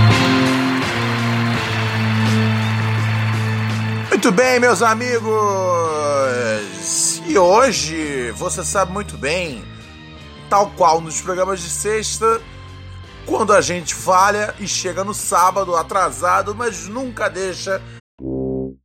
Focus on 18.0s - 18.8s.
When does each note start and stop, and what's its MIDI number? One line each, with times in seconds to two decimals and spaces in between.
18.21 18.67 36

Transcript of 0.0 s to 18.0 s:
Muito bem, meus amigos! E hoje, você sabe muito bem, tal qual nos programas de sexta, quando a gente falha e chega no sábado atrasado, mas nunca deixa